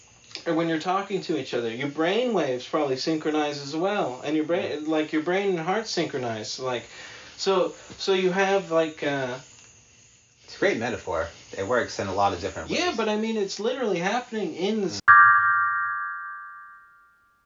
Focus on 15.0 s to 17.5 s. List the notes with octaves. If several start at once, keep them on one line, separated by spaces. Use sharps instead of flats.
D6 F6 G6 G#6 A#6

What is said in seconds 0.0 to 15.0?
Or when you're talking to each other, your brain waves probably synchronize as well, and your brain, like your brain and heart synchronize. Like, so so you have like. Uh, It's a great metaphor. It works in a lot of different ways. Yeah, but I mean, it's literally happening in this.